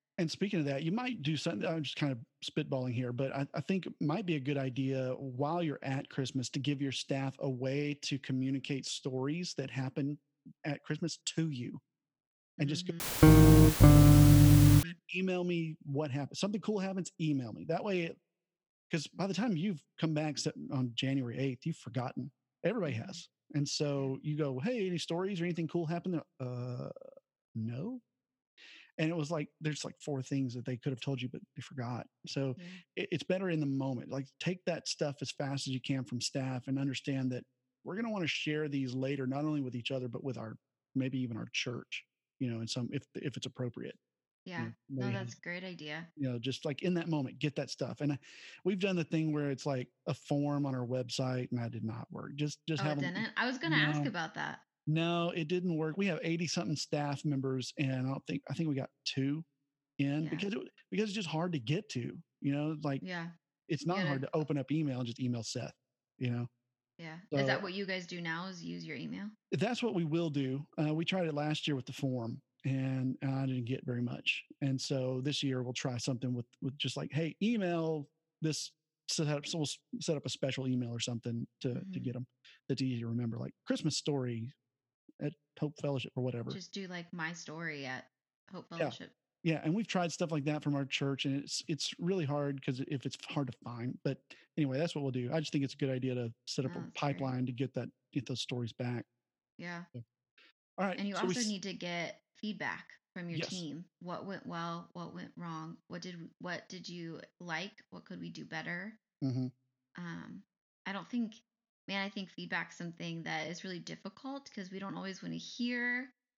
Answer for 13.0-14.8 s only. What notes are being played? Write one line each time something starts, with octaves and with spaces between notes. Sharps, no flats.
A1 D#3
G#1 D3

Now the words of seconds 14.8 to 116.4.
ahead and email me what happened. Something cool happens, email me. That way, because by the time you've come back on January 8th, you've forgotten. Everybody Mhm. has. And so you go, hey, any stories or anything cool happened? Uh, no. And it was like, there's like four things that they could have told you, but they forgot. So Yeah. it, it's better in the moment. Like take that stuff as fast as you can from staff and understand that we're going to want to share these later, not only with each other, but with our, maybe even our church, you know, in some, if, if it's appropriate. you Yeah. know, No, that's a great idea. you know, just like in that moment, get that stuff. And I, we've done the thing where it's like a form on our website and that did not work. Just, just Oh, it didn't? I was gonna ask No. about that. No, it didn't work. We have 80 something staff members and I don't think, I think we got two in Yeah. because it, because it's just hard to get to, you know, like Yeah. it's not gotta- hard to open up email and just email Seth, you know? Yeah. Is that what you guys do now is use your email? That's what we will do. Uh, we tried it last year with the form and I didn't get very much. And so this year we'll try something with, with just like, Hey, email this set up. So we'll set up a special email or something to, to Mhm. get them that's easy to remember, like Christmas story at Hope Fellowship or whatever. Just do like my story at Hope Fellowship. Yeah, yeah. and we've tried stuff like that from our church, and it's it's really hard because if it's hard to find. But anyway, that's what we'll do. I just think it's a good idea to set up Oh, a that's great. pipeline to get that get those stories back. Yeah. All right, And you so also s- need to get feedback from your Yes. team. What went well? What went wrong? What did what did you like? What could we do better? Mhm. Um, I don't think, man, I think feedback's something that is really difficult because we don't always want to hear